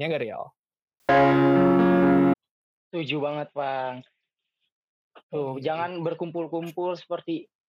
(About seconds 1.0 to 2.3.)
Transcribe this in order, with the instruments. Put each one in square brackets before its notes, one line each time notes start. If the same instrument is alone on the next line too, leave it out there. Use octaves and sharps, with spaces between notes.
[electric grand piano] C#3 [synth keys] C#4 F4
[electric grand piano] C#3
F#3
A#3
C#3